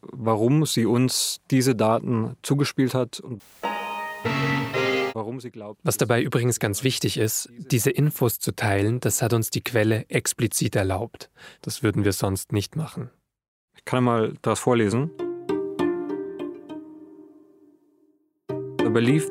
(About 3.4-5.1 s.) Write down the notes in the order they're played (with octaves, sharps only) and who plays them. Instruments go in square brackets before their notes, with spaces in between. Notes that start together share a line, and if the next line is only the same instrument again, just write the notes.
[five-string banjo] G#3 A#5 [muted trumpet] D#5
[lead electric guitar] A#2 C#3 [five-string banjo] A3 A#4 [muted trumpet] E5
[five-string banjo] C4 A#4 [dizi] G4 [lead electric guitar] G#4 D#5 [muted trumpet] F5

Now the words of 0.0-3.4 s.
warum sie uns diese Daten zugespielt hat und